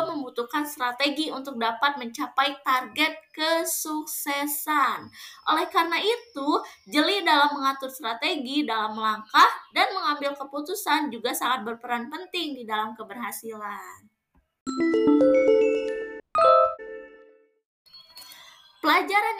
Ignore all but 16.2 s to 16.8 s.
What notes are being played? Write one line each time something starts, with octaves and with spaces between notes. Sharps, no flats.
C5 D#5 E5 D#6 E6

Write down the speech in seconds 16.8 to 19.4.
Pelajaran